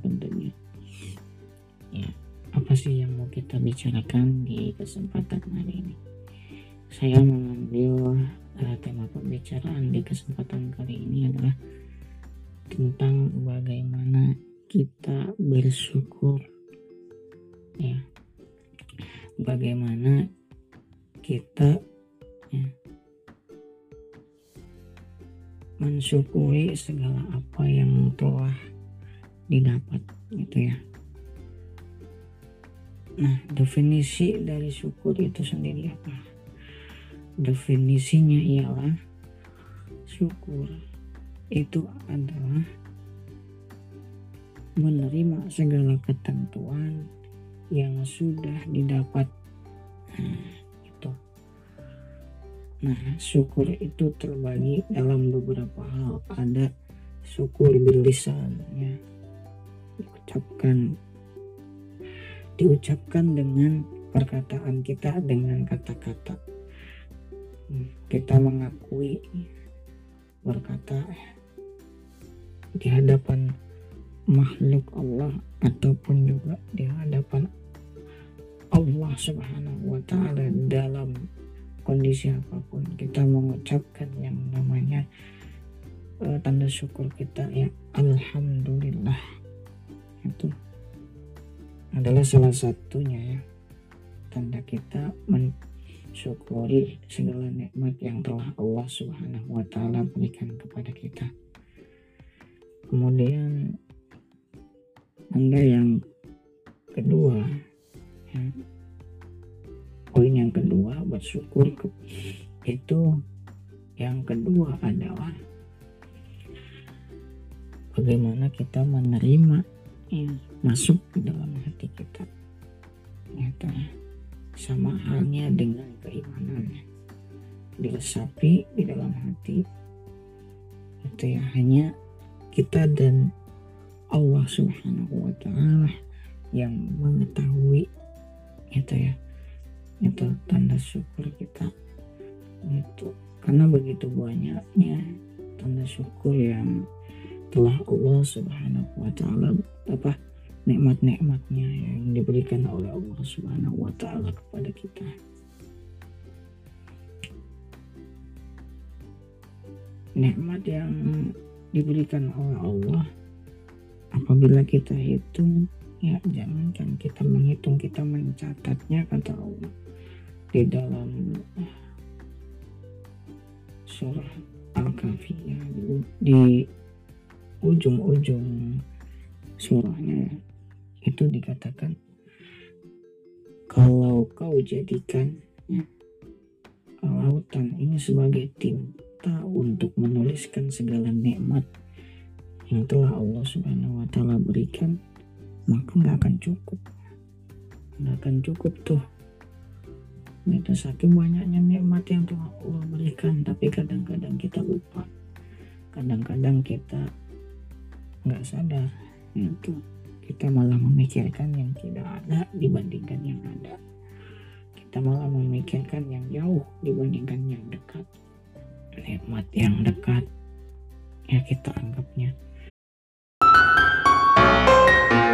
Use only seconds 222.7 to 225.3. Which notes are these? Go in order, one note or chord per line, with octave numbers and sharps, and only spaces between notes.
E6
F#6
G6
C#6
B1
C5
A#6
A#2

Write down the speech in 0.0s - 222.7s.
tentunya. Ya, apa sih yang mau kita bicarakan di kesempatan hari ini? Saya mengambil uh, tema pembicaraan di kesempatan kali ini adalah tentang bagaimana kita bersyukur. Ya. Bagaimana kita ya, mensyukuri segala apa yang telah didapat gitu ya. Nah definisi dari syukur itu sendiri apa? Definisinya ialah syukur itu adalah menerima segala ketentuan yang sudah didapat. Nah, itu nah syukur itu terbagi dalam beberapa hal. Ada syukur berlisan ya diucapkan diucapkan dengan perkataan kita dengan kata-kata. Kita mengakui berkata di hadapan makhluk Allah ataupun juga di hadapan Allah Subhanahu wa taala dalam kondisi apa pun kita mengucapkan yang namanya uh, tanda syukur kita ya alhamdulillah itu adalah salah satunya ya tanda kita mensyukuri segala nikmat yang telah Allah Subhanahu wa taala berikan kepada kita. Kemudian anda yang kedua. Ya, poin yang kedua bersyukur itu yang kedua adalah bagaimana kita menerima ya, masuk ke dalam hati kita. Itu sama halnya dengan keimanannya diresapi di dalam hati itu ya hanya kita dan Allah Subhanahu wa taala yang mengetahui itu ya itu tanda syukur kita itu karena begitu banyaknya tanda syukur yang telah Allah Subhanahu wa taala apa nikmat-nikmatnya yang diberikan oleh Allah Subhanahu wa taala kepada kita. Nikmat yang diberikan oleh Allah apabila kita hitung ya jangankan kita menghitung kita mencatatnya kata Allah di dalam surah Al-Kahfiyah di, di ujung-ujung surahnya itu dikatakan kalau kau jadikan ya, lautan ini sebagai tinta untuk menuliskan segala nikmat yang telah Allah Subhanahu wa taala berikan maka nggak akan cukup. Nggak akan cukup tuh. Itu saking banyaknya nikmat yang telah Allah berikan tapi kadang-kadang kita lupa. Kadang-kadang kita nggak sadar. Itu kita malah memikirkan yang tidak ada dibandingkan yang ada. Kita malah memikirkan yang jauh dibandingkan yang dekat. Nikmat yang dekat ya kita anggapnya